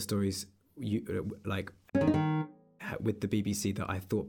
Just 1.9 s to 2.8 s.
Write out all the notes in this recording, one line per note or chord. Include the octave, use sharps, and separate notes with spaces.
C#4
D#3
D#4
D#3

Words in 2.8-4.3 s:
with the BBC that I thought